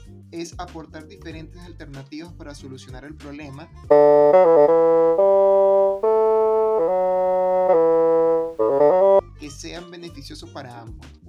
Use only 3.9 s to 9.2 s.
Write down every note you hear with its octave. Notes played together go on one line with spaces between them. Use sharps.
D3
F#3
E3
D3
E3
G3
A3
E3
F#3
F#3
E3
A2
C#3
D3
F#3
G3